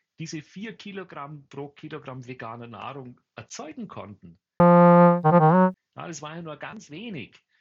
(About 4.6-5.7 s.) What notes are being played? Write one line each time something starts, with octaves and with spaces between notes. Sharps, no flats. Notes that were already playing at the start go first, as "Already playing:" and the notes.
Already playing: F3
D#3
F3
D#3
F#3